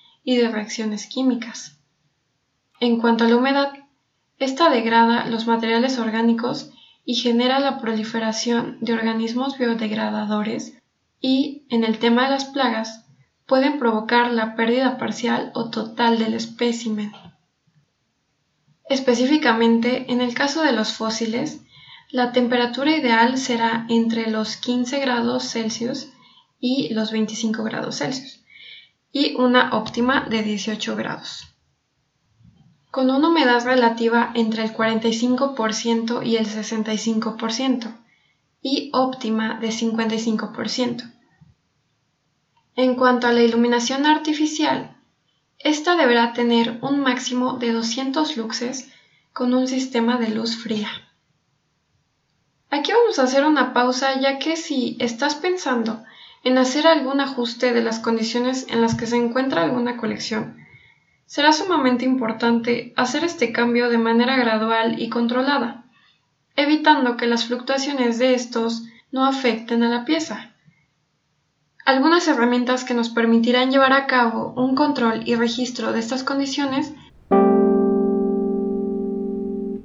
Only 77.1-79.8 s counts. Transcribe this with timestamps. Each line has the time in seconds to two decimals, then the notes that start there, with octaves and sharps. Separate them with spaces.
77.31 G3 A3 C4 G4